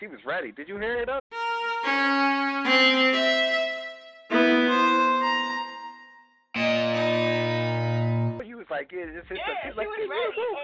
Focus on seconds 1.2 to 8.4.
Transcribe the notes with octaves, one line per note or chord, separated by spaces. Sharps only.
A#4
C#4
C4
E5
B3 E4
C5
A#5
A#2 D#5
D#4 B5